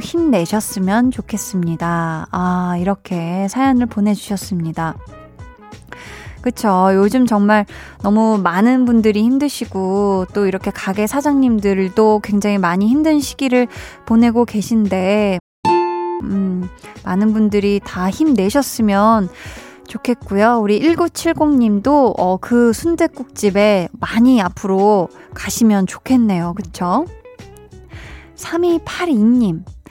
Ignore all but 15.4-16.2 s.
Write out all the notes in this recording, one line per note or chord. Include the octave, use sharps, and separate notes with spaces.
F4 A5